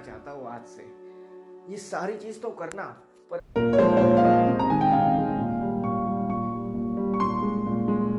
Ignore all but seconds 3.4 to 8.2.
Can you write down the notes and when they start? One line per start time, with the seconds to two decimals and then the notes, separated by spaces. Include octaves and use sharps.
3.56 A#2 A#4
3.73 C#5
3.78 F3 G#3 C5
3.97 C5
4.01 A#2 C#5
4.17 F5
4.24 F3 G#3 D#5
4.47 C3
4.59 A#5
4.70 D#3 G#3 G#5
4.81 G5
4.92 C3 F5
5.16 D#3 G#3
5.38 A#2
5.61 G3
5.83 A#2 C#6
6.06 G3
6.29 A#2 C#6
6.52 G3
6.74 A#2
6.97 G3
7.14 C#6
7.20 A#2 C6
7.43 G#3
7.66 A#2
7.88 G#3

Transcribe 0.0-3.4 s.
चाहता हूँ आज से। ये सारी चीज़ तो करना, पर